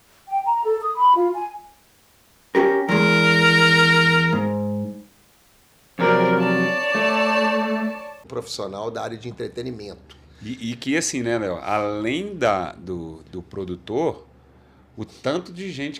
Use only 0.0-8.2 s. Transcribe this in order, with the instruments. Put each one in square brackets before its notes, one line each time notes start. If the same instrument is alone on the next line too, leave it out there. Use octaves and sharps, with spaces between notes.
[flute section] G5
A#5
A4
D#6
B5
F4
G#5
[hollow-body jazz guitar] C#4 G4 A#4
[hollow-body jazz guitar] E2 G#3 [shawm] A#4
[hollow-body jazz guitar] G#2
[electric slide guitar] F2 C3 F#3 [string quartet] A#4 C5 D5
[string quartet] C#5 D5 A5
[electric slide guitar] A3